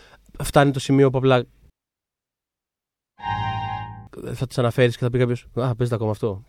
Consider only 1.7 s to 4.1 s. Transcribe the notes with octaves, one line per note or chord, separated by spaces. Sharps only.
A1 G2 G5 G#5 A#5 C6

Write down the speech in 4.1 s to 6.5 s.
θα τις αναφέρεις και θα πει κάποιος Α, παίζεται ακόμα αυτό.